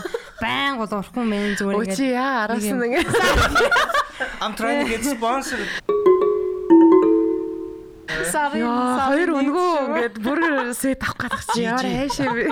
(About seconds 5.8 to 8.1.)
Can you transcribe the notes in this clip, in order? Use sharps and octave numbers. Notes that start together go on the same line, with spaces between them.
G#4
F#4
G#4
E4
E4
F#4
A4